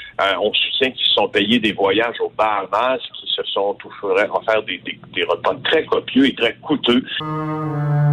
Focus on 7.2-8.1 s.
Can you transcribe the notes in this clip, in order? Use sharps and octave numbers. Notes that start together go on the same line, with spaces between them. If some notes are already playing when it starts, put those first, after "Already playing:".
Already playing: D#3
D3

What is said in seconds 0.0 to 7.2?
euh, on soutient qu'ils se sont payés des voyages aux Bahamas, qu'ils se sont offert, offert des, des, des repas très copieux et très coûteux,